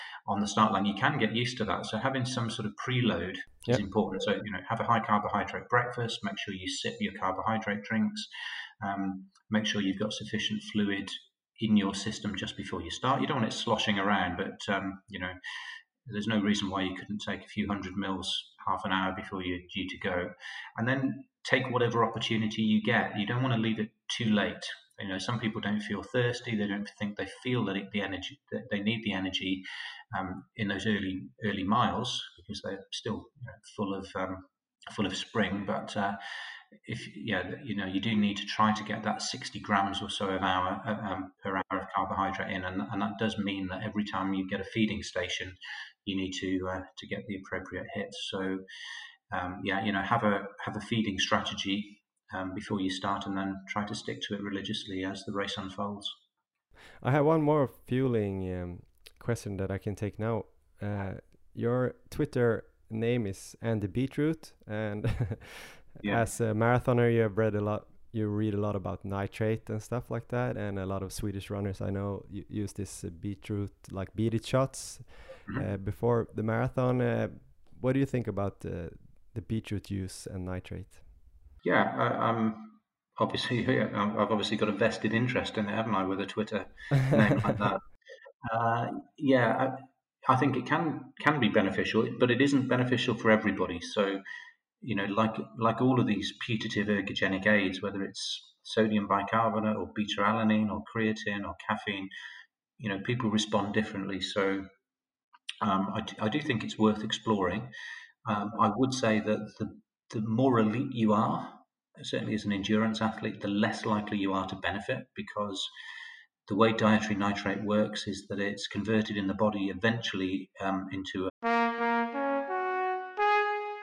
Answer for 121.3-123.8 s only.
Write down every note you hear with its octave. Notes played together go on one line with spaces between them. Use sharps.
A#3
A#3
C#4
F#4
G#4